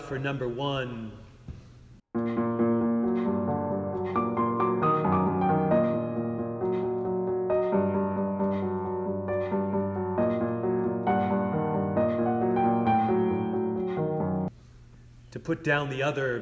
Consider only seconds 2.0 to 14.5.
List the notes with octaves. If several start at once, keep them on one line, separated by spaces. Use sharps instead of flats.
A#2
A#2
A#2
A#2
F#3
G2
D3
G2
F#3
A#2 D6
A#2 C6
F#3 D6
D#3 D#6
F#2
D6
F#2
G5
D#3
A#2 D#5
A#2
A#2
A#2
F#3
F#3
F#3
F#3
F#3 D#5
G2
G2
G2
G2
F#3
F#3
G2
F#3 D5
G2
G2
F#3
A#2 D#5
A#2
F#3
A#2
G2 F#5
G2
D#3
G2
A#2 D#5
A#2
F#5
F#3
G5
A#2
A2 G5
F#3
A2
F#3
F#3
D#3
F#2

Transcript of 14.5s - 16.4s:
to put down the other